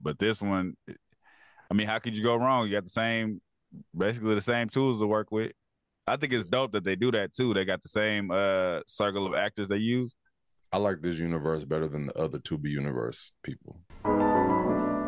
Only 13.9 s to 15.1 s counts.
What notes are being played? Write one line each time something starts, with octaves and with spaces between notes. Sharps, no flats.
G#2 G#3 B3 B5
A5
G#2 F#3 C#4 B5
B5
B2 A3 D4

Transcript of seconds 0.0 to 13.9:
But this one, I mean, how could you go wrong? You got the same, basically the same tools to work with. I think it's dope that they do that too. They got the same uh circle of actors they use. I like this universe better than the other Tubi universe people.